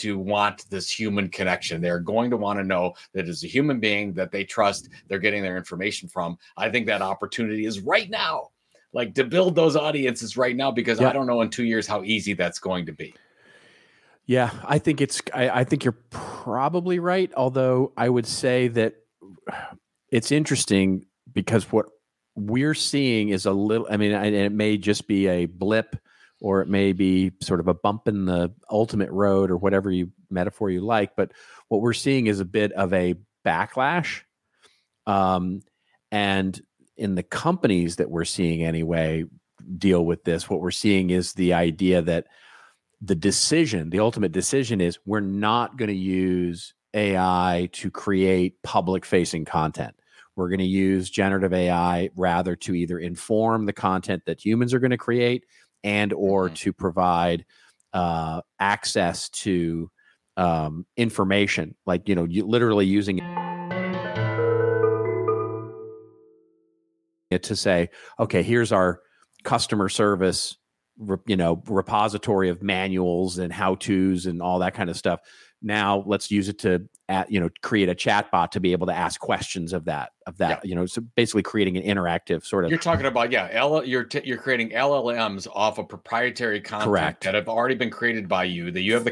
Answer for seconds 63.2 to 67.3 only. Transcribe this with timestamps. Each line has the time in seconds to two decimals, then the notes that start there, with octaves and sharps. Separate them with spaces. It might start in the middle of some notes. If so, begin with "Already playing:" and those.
Already playing: F3
63.37 A5 C6
63.71 F#3 C#5 F5
63.93 F3
64.04 C5 D#5
64.16 A2
64.38 A#4 C#5
64.60 C5
64.83 A4
65.05 F#4
65.28 A4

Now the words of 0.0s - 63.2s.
to want this human connection. They're going to want to know that as a human being that they trust they're getting their information from. I think that opportunity is right now. Like to build those audiences right now because yeah. i don't know in two years how easy that's going to be. Yeah i think it's I, I think you're probably right although i would say that it's interesting because what we're seeing is a little i mean and it may just be a blip or it may be sort of a bump in the ultimate road or whatever you metaphor you like. But what we're seeing is a bit of a backlash. Um, and in the companies that we're seeing anyway deal with this, what we're seeing is the idea that the decision, the ultimate decision is we're not going to use AI to create public facing content. We're going to use generative AI rather to either inform the content that humans are going to create and or mm-hmm. to provide uh, access to um, information, like you know, you literally using